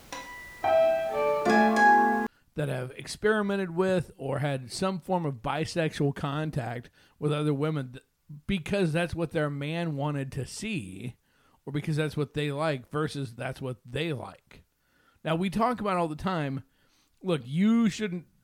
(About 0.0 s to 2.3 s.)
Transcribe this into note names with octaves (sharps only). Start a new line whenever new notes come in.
B5
E5 G5
A4 D5
A3 F4 F#4 D5 E5 G#5
B3 G4 G#5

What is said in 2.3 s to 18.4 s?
that have experimented with or had some form of bisexual contact with other women because that's what their man wanted to see or because that's what they like versus that's what they like. Now we talk about all the time, look, you shouldn't,